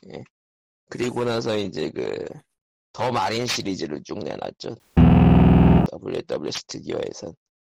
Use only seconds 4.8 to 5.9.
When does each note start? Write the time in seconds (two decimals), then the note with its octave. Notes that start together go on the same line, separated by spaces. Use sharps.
4.97 B1 E2